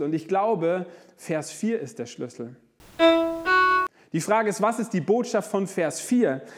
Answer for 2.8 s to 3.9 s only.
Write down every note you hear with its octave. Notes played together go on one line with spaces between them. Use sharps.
E4
F#4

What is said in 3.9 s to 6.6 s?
Die Frage ist, was ist die Botschaft von Vers 4?